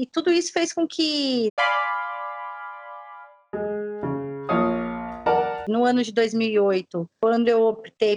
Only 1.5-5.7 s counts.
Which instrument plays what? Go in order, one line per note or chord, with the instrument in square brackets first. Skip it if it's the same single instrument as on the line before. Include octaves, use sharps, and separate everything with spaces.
[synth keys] D5 F5 G#5 B5 C6 D6
[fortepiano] G#3
C#3
A#1 F4 C#5 F5 D#6
A#4 D5 F#5 A5 A#5